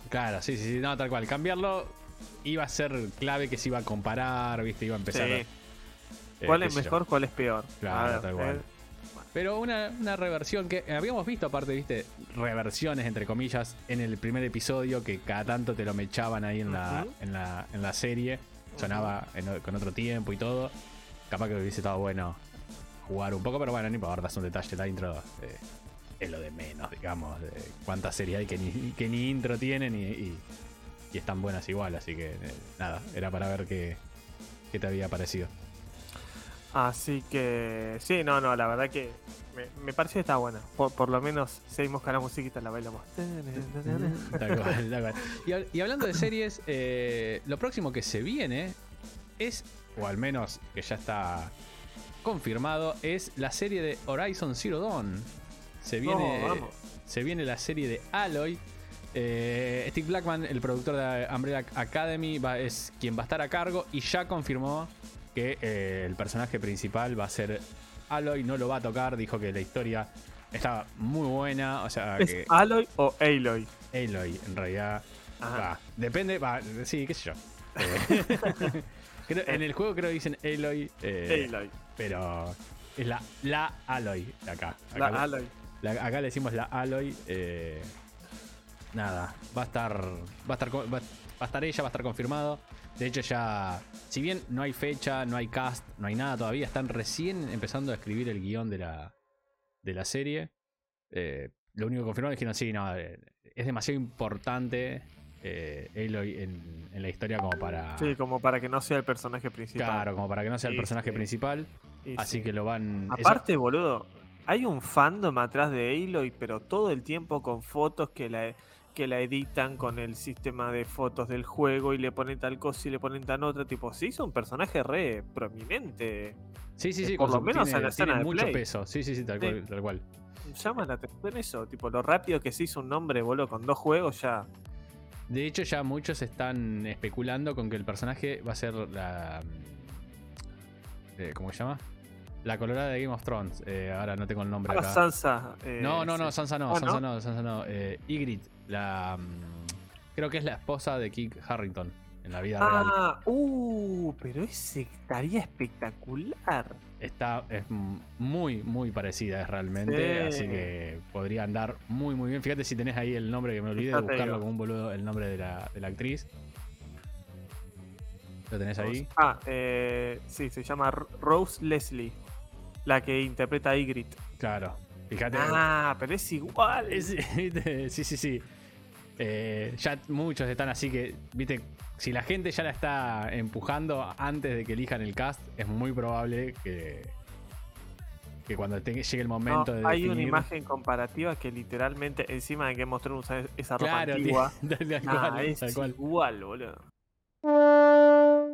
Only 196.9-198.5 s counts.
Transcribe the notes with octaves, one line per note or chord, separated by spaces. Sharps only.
D4